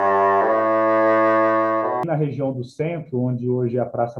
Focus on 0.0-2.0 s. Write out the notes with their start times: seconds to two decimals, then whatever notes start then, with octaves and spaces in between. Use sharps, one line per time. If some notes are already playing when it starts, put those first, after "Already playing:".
Already playing: G2
0.42 A2
1.84 B2